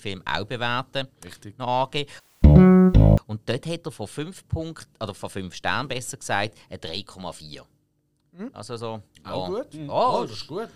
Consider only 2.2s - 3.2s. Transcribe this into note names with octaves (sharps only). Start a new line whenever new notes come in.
D2
F#3
G#1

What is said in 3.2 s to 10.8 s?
Und dort hat er von 5 Punkten, oder von 5 Sternen besser gesagt, ein 3,4. Also so. Auch ja. gut. Ja, Oh, das das ist gut.